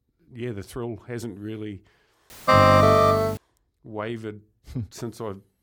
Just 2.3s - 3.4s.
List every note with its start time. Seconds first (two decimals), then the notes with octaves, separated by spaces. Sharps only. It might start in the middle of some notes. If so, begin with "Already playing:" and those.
2.48 G1 C4 D#5 D6
2.82 A3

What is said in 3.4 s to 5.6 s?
wavered since I